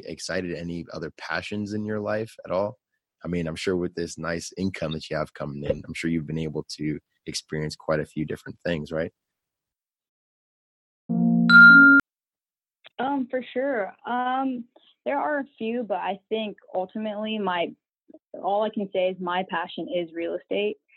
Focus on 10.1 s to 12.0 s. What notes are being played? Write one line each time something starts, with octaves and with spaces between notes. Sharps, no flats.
F3 A#3
F6
C#4